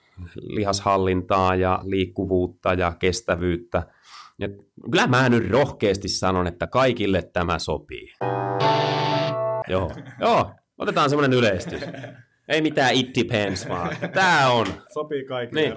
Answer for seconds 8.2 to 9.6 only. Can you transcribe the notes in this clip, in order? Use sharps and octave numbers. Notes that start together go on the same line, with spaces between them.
G2 B2 D#4 G#5
C2 D3 A3 D4
E5